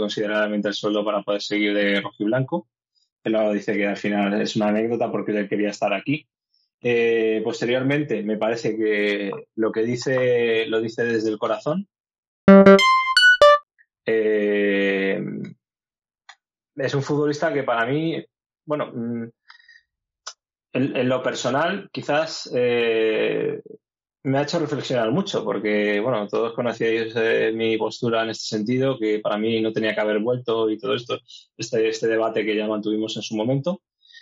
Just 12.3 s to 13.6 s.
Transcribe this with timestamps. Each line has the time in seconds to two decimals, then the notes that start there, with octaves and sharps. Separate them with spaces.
12.48 G3
12.66 G3
12.79 C6
13.17 F#6
13.42 D5